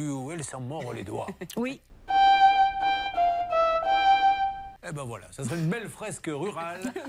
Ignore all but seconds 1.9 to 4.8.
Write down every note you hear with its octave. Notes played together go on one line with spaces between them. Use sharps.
G5
G5
F5
E5
G5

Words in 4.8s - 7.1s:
Eh ben voilà, ça serait une belle fresque rurale